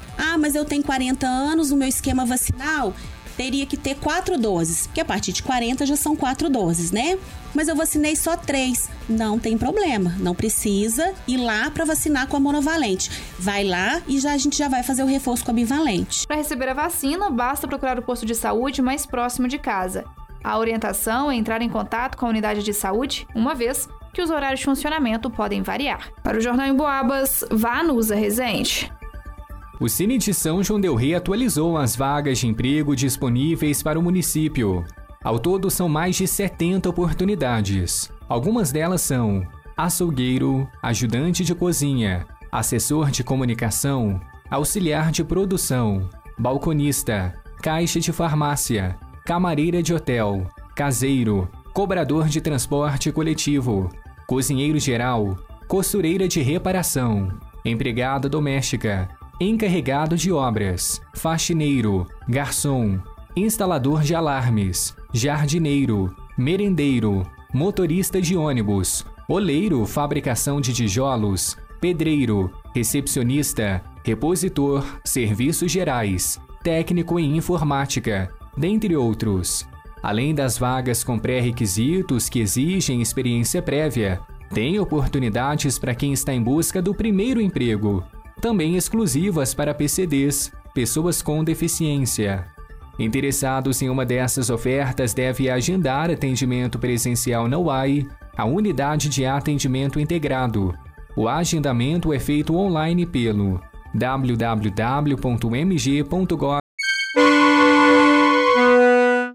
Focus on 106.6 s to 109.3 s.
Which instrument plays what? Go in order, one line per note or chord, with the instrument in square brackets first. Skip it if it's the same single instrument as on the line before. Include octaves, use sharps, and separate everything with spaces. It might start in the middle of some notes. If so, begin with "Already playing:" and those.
[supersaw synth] G6 C#7
[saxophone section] D4 [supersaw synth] B4 C6 C#6
[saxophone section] B3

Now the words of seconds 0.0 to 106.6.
Ah, mas eu tenho 40 anos, o meu esquema vacinal teria que ter quatro doses, porque a partir de 40 já são quatro doses, né? Mas eu vacinei só três. Não tem problema, não precisa ir lá para vacinar com a monovalente. Vai lá e já a gente já vai fazer o reforço com a bivalente. Para receber a vacina, basta procurar o posto de saúde mais próximo de casa. A orientação é entrar em contato com a unidade de saúde, uma vez que os horários de funcionamento podem variar. Para o Jornal em Boabas, vá no Usa Resente. O Cine de São João Del Rei atualizou as vagas de emprego disponíveis para o município. Ao todo, são mais de 70 oportunidades. Algumas delas são açougueiro, ajudante de cozinha, assessor de comunicação, auxiliar de produção, balconista, caixa de farmácia, camareira de hotel, caseiro, cobrador de transporte coletivo, cozinheiro geral, costureira de reparação, empregada doméstica, encarregado de obras, faxineiro, garçom, instalador de alarmes, jardineiro, merendeiro, motorista de ônibus, oleiro, fabricação de tijolos, pedreiro, recepcionista, repositor, serviços gerais, técnico em informática, dentre outros. Além das vagas com pré-requisitos que exigem experiência prévia, tem oportunidades para quem está em busca do primeiro emprego também exclusivas para PCDs, pessoas com deficiência. Interessados em uma dessas ofertas deve agendar atendimento presencial na UAI, a unidade de atendimento integrado. O agendamento é feito online pelo www.mg.gov.br.